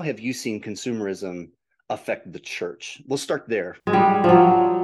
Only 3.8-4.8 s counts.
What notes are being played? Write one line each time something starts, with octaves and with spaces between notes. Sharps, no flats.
G#3
G3
F3 F#3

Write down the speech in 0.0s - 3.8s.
have you seen consumerism affect the church? We'll start there,